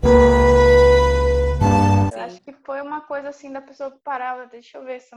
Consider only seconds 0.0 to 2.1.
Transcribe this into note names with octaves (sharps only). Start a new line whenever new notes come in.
C#2 A#3 B4
G2 A#3 D4 A5